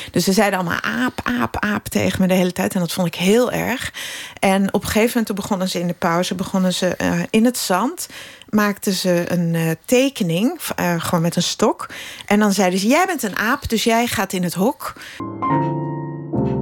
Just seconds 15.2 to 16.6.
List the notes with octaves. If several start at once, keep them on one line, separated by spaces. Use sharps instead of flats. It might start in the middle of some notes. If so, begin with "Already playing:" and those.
Already playing: A2 G3 D4 C6
C6
D3 F3 C4 E4 A#5
D2 C3 G3 D4 F4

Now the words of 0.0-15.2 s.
Dus ze zeiden allemaal aap, aap, aap tegen me de hele tijd. En dat vond ik heel erg. En op een gegeven moment toen begonnen ze in de pauze, begonnen ze uh, in het zand maakten ze een uh, tekening, uh, gewoon met een stok. En dan zeiden ze: Jij bent een aap, dus jij gaat in het hok.